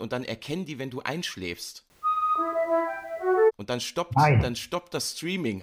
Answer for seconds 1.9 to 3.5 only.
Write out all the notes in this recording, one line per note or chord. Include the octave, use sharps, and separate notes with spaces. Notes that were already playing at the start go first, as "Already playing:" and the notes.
D#6
D#6
E4
E5
E4
G5
E5
F#4
A4